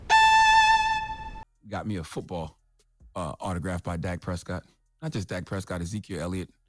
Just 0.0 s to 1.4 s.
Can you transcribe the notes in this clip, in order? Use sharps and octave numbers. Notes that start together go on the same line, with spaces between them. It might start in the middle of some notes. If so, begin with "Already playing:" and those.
A5